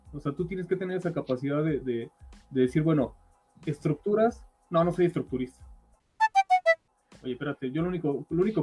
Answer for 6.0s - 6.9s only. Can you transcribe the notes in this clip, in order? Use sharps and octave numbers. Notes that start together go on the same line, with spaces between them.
A5
G5
F#5
E5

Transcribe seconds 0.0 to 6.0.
O sea, tú tienes que tener esa capacidad de, decir, bueno, estructuras, no, no soy estructurista.